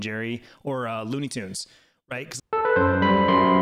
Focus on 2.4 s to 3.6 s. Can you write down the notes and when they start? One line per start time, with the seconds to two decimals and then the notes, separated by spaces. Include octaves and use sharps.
2.53 A4
2.65 B4
2.76 F#2 C5
3.02 G3 B5
3.28 F#2 C6